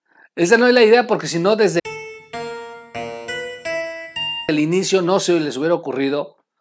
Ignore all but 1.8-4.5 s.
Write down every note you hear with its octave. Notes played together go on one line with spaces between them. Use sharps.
A4
A#3
A#2
B4
E4
A#5